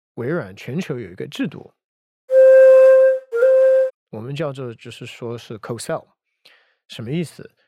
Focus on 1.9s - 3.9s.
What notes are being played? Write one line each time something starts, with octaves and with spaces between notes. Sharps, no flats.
C5
A#4
C5